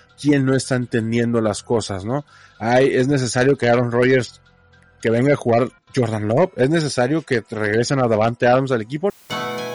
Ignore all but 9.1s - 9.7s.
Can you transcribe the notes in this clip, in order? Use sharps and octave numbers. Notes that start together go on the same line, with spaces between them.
B2 A3 E4 F#5
G#5